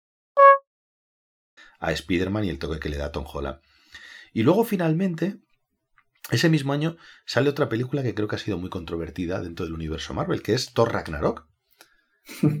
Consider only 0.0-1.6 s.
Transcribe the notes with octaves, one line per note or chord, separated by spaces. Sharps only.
C#5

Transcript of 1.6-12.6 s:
a Spider-Man y el toque que le da a Tom Holland. Y luego finalmente, ese mismo año, sale otra película que creo que ha sido muy controvertida dentro del universo Marvel, que es Thor Ragnarok.